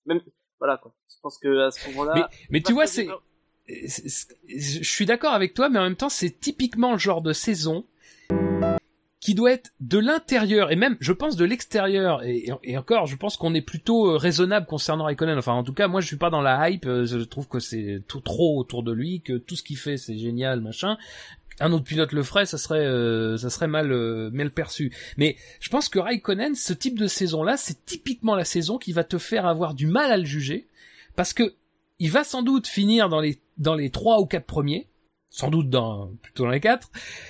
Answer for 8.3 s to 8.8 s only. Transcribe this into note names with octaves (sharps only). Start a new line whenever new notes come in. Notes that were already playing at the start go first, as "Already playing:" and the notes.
Already playing: F#2 E3 G3
E5